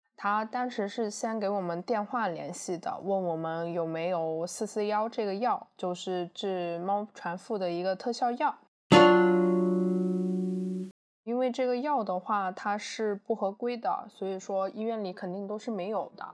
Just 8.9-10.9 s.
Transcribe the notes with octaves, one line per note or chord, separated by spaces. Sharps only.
F#3 D4 F4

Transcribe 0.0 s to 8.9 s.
他当时是先给我们电话联系的，问我们有没有四四幺这个药，就是治猫传腹的一个特效药。